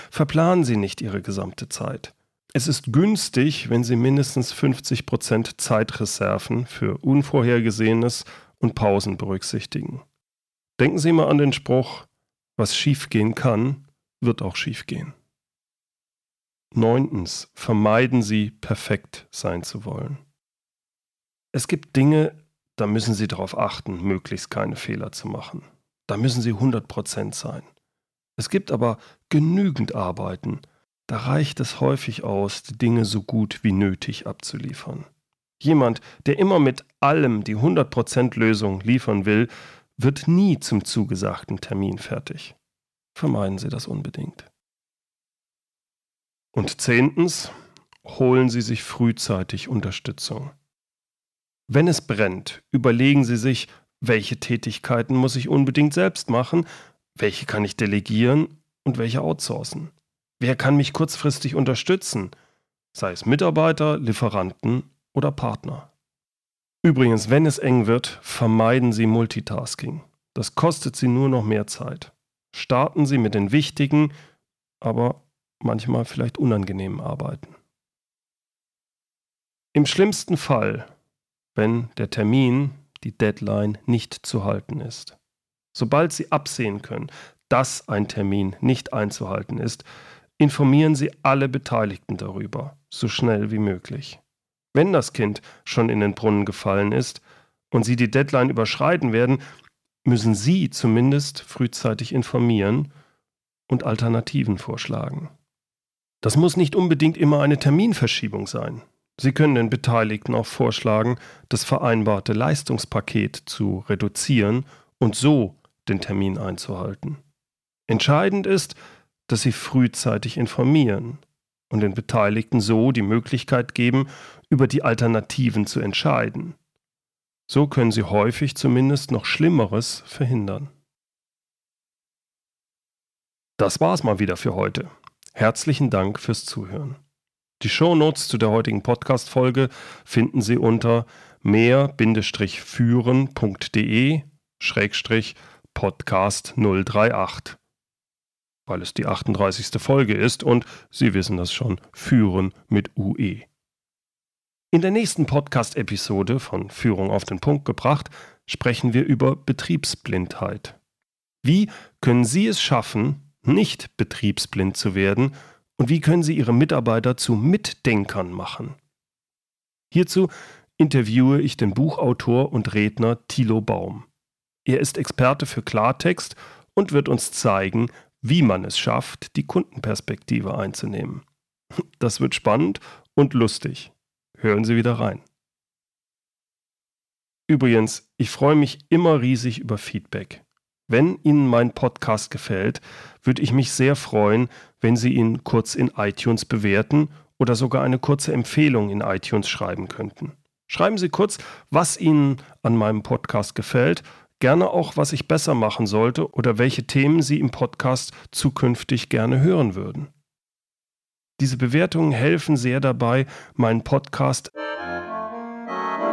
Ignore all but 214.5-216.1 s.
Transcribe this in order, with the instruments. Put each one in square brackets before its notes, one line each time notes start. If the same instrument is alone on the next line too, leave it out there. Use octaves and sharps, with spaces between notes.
[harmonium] D#4 A4 C5 D5
F2 F4 G#5
A3
A#3
F#3 A3 C#4 D#5 E5
G3 A3 A#3 D4 E4